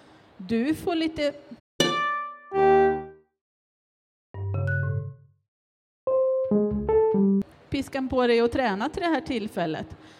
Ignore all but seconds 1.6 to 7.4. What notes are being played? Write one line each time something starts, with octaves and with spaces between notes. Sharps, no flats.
D5
D#2 G4
G2
C#3
F#6
A2
C5
G#3
C#2
A4
G3